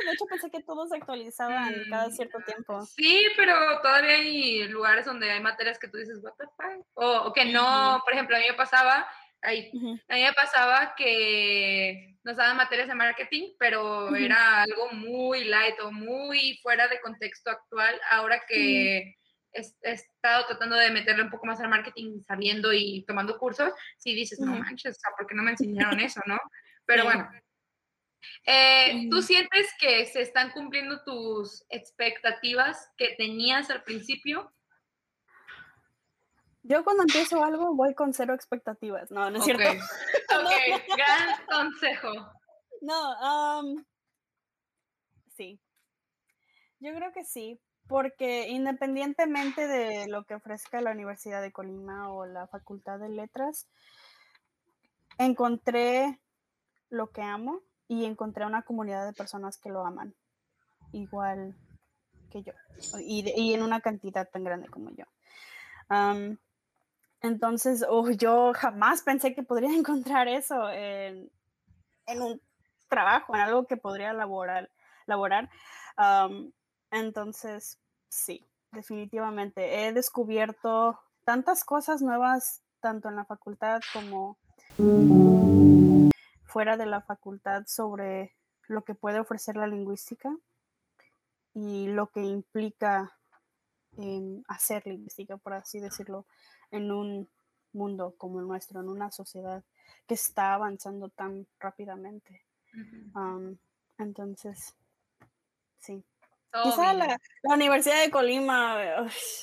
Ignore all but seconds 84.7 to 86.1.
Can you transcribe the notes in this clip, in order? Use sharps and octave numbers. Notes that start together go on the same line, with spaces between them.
G#3
D3
F#3
A3
G2
D3
F#3
D3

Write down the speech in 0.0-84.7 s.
De hecho pensé que todos se actualizaban cada cierto mm, tiempo. Sí, pero todavía hay lugares donde hay materias que tú dices, what the fuck? O, que no, por ejemplo, a mí me pasaba, ahí, a mí me pasaba que nos daban materias de marketing, pero era algo muy light o muy fuera de contexto actual. Ahora que he, estado tratando de meterle un poco más al marketing, sabiendo y tomando cursos, sí dices, no manches, ¿por qué no me enseñaron eso, no? Pero bueno, eh, ¿tú sientes que se están cumpliendo tus expectativas que tenías al principio? Yo cuando empiezo algo voy con cero expectativas, no, no es cierto. Ok, gran consejo. No, sí. Yo creo que sí, porque independientemente de lo que ofrezca la Universidad de Colima o la Facultad de Letras, encontré lo que amo y encontré una comunidad de personas que lo aman, igual que yo, y, en una cantidad tan grande como yo. Entonces, oh, yo jamás pensé que podría encontrar eso en, un trabajo, en algo que podría laborar. laborar. entonces, sí, definitivamente. He descubierto tantas cosas nuevas, tanto en la facultad como